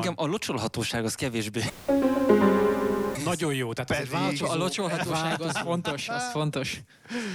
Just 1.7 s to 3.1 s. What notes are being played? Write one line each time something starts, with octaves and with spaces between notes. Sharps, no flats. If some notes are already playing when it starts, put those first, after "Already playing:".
C#4
C4
C#4
G#3
G3